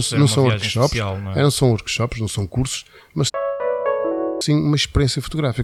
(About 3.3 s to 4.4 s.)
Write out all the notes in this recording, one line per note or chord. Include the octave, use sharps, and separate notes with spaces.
C#5 E5
B4 D5
A4 C#5
E4
F#4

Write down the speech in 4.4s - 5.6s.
sim uma experiência fotográfica,